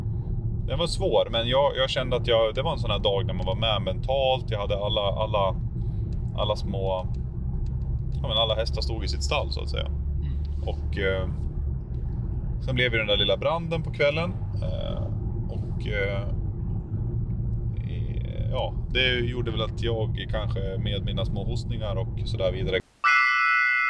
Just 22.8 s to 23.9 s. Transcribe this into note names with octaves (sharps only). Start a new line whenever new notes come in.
D6 E6 F#6 B6 C7 D#7